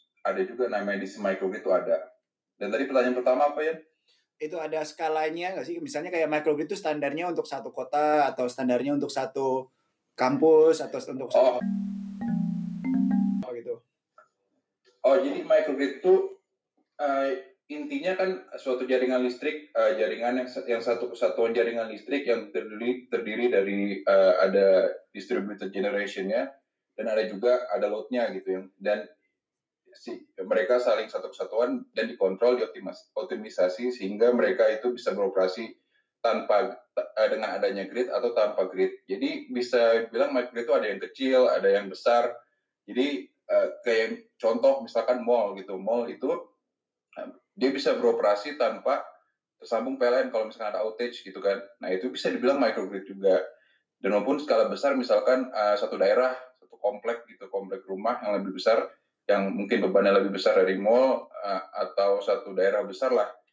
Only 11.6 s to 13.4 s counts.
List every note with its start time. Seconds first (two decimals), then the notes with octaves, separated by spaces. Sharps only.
11.61 G3 A#3
12.22 A#3
12.28 F3 G#3
12.85 C4
12.94 G3 A#3
13.11 G3 A#3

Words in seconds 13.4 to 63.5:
apa gitu? Oh, jadi microgrid itu uh, intinya kan suatu jaringan listrik, uh, jaringan yang yang satu kesatuan jaringan listrik yang terdiri terdiri dari uh, ada distributed generationnya dan ada juga ada loadnya gitu yang dan si mereka saling satu kesatuan dan dikontrol dioptimisasi sehingga mereka itu bisa beroperasi tanpa uh, dengan adanya grid atau tanpa grid. Jadi bisa bilang microgrid itu ada yang kecil, ada yang besar. Jadi uh, kayak contoh misalkan mall gitu, mall itu uh, dia bisa beroperasi tanpa tersambung PLN kalau misalkan ada outage gitu kan. Nah itu bisa dibilang microgrid juga. Dan maupun skala besar misalkan uh, satu daerah, satu komplek gitu, komplek rumah yang lebih besar, yang mungkin bebannya lebih besar dari mall uh, atau satu daerah besar lah